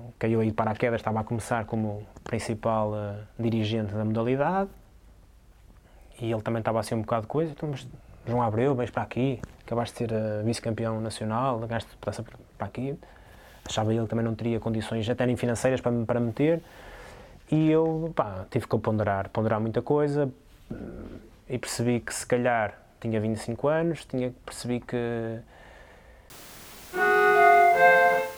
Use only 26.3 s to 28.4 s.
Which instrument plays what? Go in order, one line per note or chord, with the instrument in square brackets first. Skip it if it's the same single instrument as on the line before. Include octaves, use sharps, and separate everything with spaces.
[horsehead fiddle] F#4 G#4
[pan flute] F5
[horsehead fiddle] A4 C5